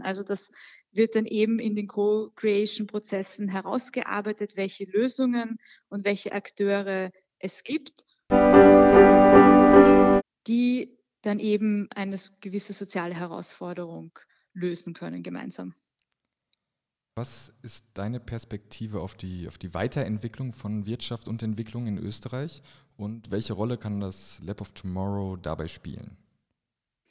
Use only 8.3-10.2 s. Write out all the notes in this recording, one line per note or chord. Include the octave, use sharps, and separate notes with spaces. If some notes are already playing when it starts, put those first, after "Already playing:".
Already playing: G3 B3 D4 G4
G3 B3 D4 G4
G3 B3 D4 G4
G3 B3 D4 G4
G3 B3 D4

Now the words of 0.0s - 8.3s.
Also das wird dann eben in den Co-Creation-Prozessen herausgearbeitet, welche Lösungen und welche Akteure es gibt.